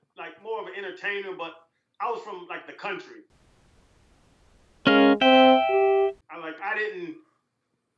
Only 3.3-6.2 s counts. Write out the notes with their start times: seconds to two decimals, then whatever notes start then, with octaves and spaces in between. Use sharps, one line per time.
4.87 G#3 C#4 A#4 F5
5.21 C4 E5 G5
5.70 G4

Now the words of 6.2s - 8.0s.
I like I didn't.